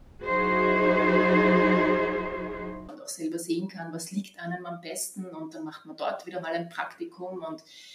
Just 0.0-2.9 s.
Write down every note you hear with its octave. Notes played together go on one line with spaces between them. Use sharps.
F#3 D#4 E4 F#4 G#4 C5